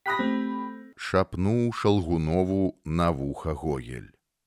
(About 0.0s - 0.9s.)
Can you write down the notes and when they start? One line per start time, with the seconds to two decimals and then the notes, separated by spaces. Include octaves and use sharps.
0.06 G4 B5 D#6 F#6 A#6 B6
0.19 A3 C4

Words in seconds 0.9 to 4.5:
шапнуў шалгунову на вуха Гогель.